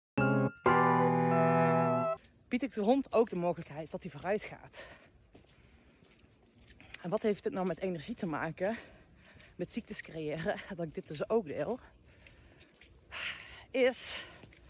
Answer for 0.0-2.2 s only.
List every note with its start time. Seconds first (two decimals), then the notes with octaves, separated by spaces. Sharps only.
0.18 C3 G#3 C#4 F6 E7
0.66 B2 E3 G4 B4 D5 C6 F6
1.31 E5